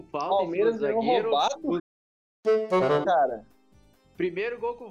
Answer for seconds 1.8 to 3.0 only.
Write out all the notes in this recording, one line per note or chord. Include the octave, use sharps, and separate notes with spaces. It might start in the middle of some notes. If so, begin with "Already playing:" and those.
A3
F#3
C3
D3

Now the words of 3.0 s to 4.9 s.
cara. Primeiro gol com